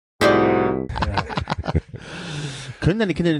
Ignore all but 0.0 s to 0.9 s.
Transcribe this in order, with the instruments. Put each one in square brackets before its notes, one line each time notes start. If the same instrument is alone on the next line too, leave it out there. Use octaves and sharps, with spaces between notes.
[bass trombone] C2 [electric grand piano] A2 G#4 B6 [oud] D#4 C5 D5 [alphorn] F#4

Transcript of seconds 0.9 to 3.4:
äh, Können deine Kinder